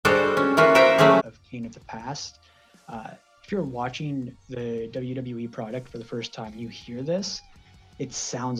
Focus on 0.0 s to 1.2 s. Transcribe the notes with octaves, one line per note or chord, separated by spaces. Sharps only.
G3 G#3 D4 F#4 A4 C5
C#4
E3 A#3 C#4 F4 F#4
A#4 C5 E5 F#5 G5
F#3 A3 C#4 G4 G#4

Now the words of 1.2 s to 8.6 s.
of Kane of the past. Uh, if you're watching the WWE product for the first time, you hear this, it sounds